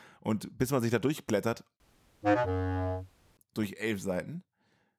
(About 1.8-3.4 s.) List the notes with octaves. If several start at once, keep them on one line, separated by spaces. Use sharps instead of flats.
G#2
B2
F#2